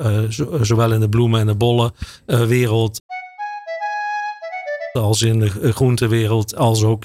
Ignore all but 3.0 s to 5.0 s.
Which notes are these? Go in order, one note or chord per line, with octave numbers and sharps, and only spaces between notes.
F#5
G#5
E5
G#5
E5
F#5
D5
E5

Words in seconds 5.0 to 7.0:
als in de eh, groentewereld, als ook